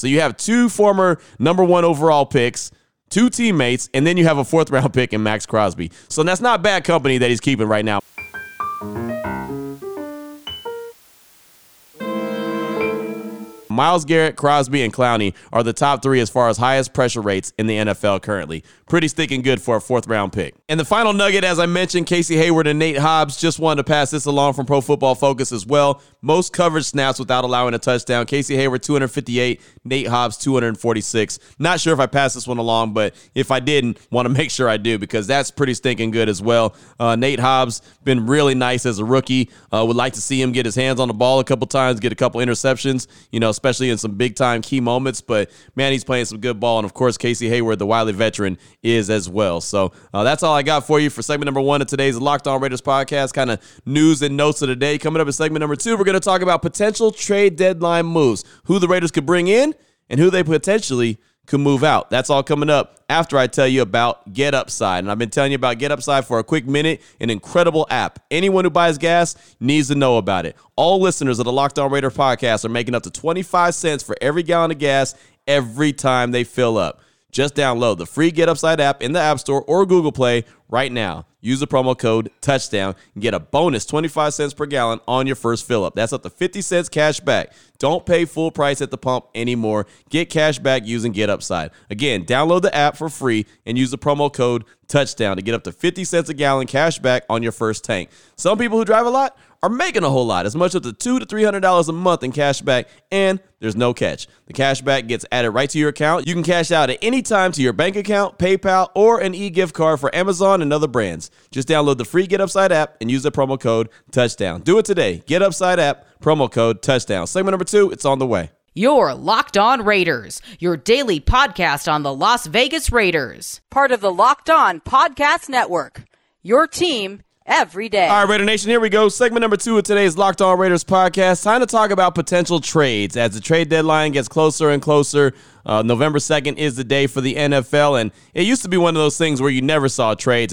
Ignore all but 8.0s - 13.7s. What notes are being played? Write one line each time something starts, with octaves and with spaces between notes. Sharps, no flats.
D7
G6
D6
G#2
A#2
D#5
C2
C#3
G4
D4
F#7
A#4
D#3 G#3 A3 E4 C5
A4 D7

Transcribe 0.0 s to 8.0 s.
So you have two former number one overall picks two teammates, and then you have a fourth round pick in Maxx Crosby. So that's not bad company that he's keeping right now.